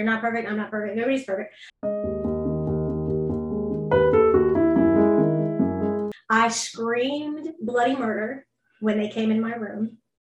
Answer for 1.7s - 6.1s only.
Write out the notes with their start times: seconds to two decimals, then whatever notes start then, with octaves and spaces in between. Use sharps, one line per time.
1.83 G#3 D#5
2.03 D#2
2.24 D#2
2.45 D#3
2.67 D#2
2.88 D#3
3.08 D#2
3.29 D#2
3.51 G#3
3.70 D#3
3.91 D#2 B4
4.12 D#2 A4
4.34 D#2 F#4
4.55 D#2 E4
4.76 F#2 E4
4.96 G#3
5.18 D#3
5.38 G#3
5.59 F#2
5.81 G#3